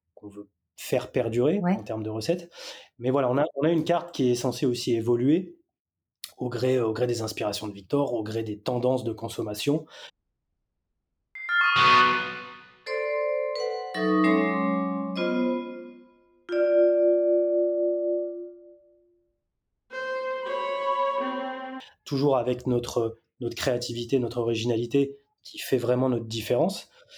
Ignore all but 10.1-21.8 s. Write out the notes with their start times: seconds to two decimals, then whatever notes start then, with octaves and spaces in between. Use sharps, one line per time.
11.35 C7
11.49 F6 A6
11.61 C#6 D#6 D#7
11.77 F#3 B3
12.86 A4 C5 D5 C6
13.56 B4 F#5
13.94 F#3 D#4 A4 E5 C#6 D#6
14.24 F#3 G#3 C#4 C#5 C6 D6
15.16 B3 F4 C5 D#5
16.49 F4 D5
19.91 C5
20.43 C#5 B5
21.21 C4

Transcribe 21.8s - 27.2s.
toujours avec notre, notre créativité, notre originalité qui fait vraiment notre différence.